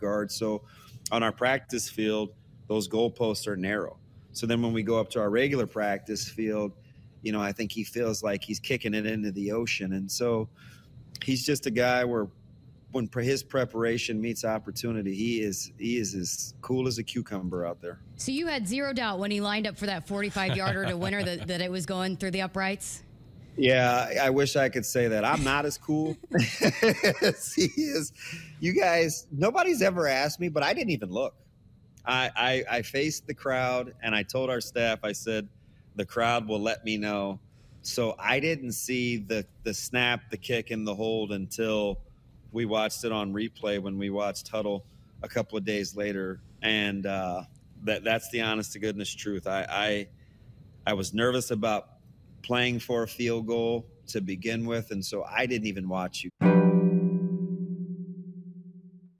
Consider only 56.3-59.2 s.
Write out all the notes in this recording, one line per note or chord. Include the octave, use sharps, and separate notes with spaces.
F3 F#3 D4 D#4 G4 B4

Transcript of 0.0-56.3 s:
guard. So on our practice field, those goalposts are narrow. So then when we go up to our regular practice field, you know, I think he feels like he's kicking it into the ocean, and so he's just a guy where when his preparation meets opportunity, he is he is as cool as a cucumber out there. So you had zero doubt when he lined up for that 45 yarder to winner that, that it was going through the uprights. Yeah, I wish I could say that. I'm not as cool as he is. You guys, nobody's ever asked me, but I didn't even look. I, I, I faced the crowd and I told our staff, I said, the crowd will let me know. So I didn't see the the snap, the kick, and the hold until we watched it on replay when we watched Hudl a couple of days later, and uh, that that's the honest to goodness truth. I, I I was nervous about playing for a field goal to begin with, and so I didn't even watch you